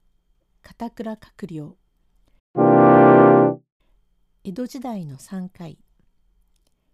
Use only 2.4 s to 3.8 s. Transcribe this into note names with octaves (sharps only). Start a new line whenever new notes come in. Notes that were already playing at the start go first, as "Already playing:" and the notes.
C3 E3 A#3 D4 F4 G4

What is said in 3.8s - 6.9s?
江戸時代の3回。